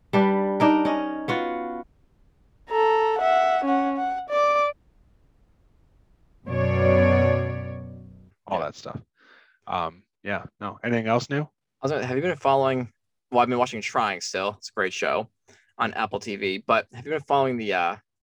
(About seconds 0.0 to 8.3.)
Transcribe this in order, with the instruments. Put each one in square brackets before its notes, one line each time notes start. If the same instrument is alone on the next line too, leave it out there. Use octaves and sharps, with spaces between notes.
[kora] G3 D4 B4
D4 D#4 A#4
C#4 D#5
B3 F4 F#4
[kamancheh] A4 A#5
E5 F#5
C#4 F#5
F#5
D5 D6
[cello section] F#2 B2 C#5 D5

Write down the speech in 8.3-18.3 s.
all Yeah. that stuff. Um, yeah, no. Anything else new? I was gonna, have you been following? Well, I've been watching Trying still. It's a great show on Apple TV. But have you been following the uh